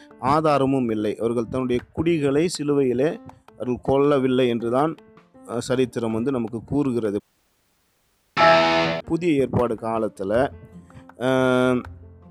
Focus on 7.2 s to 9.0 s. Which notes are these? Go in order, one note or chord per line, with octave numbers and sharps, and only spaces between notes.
E2 E5 G#5 E6